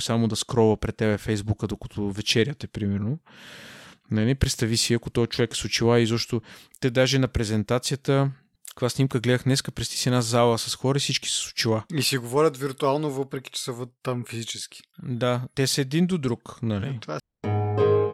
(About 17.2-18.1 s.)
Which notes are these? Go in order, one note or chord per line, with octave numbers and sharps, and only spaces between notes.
G#2 B3
G#2 D#3 G#4 C5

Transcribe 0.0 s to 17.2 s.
само да скролва пред тебе Фейсбука, докато вечеряте, примерно, нали, представи си, ако този човек с очила и защо те даже на презентацията каква снимка гледах днеска, прести си една зала с хора и всички с очила. И си говорят виртуално, въпреки че са там физически. Да, те са един до друг, нали? Е, това